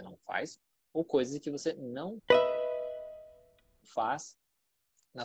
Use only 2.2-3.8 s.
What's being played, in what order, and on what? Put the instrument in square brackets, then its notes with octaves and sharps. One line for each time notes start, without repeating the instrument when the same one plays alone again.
[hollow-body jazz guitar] B4 D#5 E5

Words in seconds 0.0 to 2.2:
não faz, ou coisas que você não